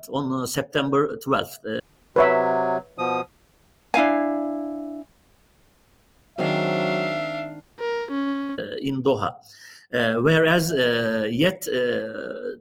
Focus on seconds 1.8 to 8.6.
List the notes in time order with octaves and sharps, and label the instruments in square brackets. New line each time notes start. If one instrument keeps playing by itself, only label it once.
[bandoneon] C3 F#3 [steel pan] B4 C#5 E5
[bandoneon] B2 F3 D#6
[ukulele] D4 E4 F5 G#5
[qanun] D#3 G#3 C4 [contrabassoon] F#3 [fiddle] D4 F5 [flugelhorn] E5
[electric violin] A#4
C#4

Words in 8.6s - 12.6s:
in Doha. Uh, whereas uh, yet uh,